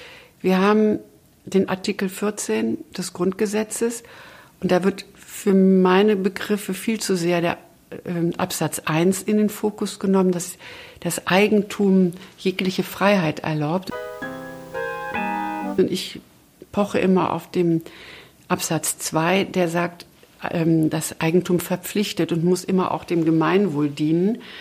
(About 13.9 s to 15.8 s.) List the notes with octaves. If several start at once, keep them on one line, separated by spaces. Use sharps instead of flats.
G#4 B4 D#5 B5 D#6
C3 E3 C4 G#6
A#4 C5 G#5
G3 A#3 D#4 B4 G#5 A5
G3 B3 D4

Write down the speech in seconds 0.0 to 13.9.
Wir haben den Artikel 14 des Grundgesetzes und da wird für meine Begriffe viel zu sehr der äh, Absatz 1 in den Fokus genommen, dass das Eigentum jegliche Freiheit erlaubt.